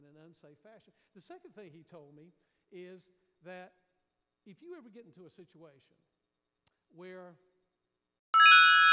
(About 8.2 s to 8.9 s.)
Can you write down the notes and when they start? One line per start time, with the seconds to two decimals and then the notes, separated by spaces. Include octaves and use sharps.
8.34 E6
8.40 G#6
8.46 D#7
8.51 F#6